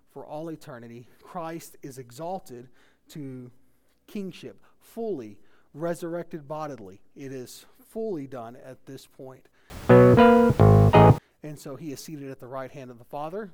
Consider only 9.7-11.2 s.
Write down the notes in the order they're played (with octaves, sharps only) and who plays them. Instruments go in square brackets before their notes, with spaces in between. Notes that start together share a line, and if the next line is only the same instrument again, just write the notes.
[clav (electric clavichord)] B2 F#3 B3
A#3 B4 F5
G#1
A1 E3 G#4 D#5 F#5 A#5